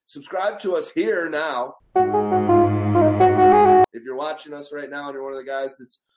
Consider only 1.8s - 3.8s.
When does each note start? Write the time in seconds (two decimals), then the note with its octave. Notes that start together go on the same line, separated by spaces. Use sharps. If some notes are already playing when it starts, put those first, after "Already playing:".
1.96 G#2 F#4
2.14 G#4
2.31 F#4
2.49 F4
2.95 F4
3.02 D#4
3.20 F#4
3.38 F#4
3.53 G#4
3.66 F#4